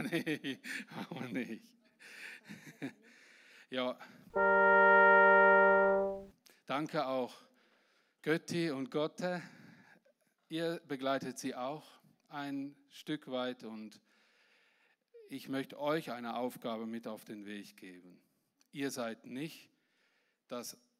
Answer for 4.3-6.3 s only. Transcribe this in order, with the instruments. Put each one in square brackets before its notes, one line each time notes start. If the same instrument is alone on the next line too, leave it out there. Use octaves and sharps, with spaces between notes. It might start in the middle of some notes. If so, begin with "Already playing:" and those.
[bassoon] G3 [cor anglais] A#4